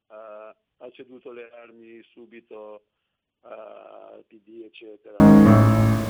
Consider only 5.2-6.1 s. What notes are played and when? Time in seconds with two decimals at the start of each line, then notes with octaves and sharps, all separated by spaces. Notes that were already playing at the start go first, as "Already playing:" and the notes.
Already playing: G#2 D#3 G#3 C#4
5.46 A1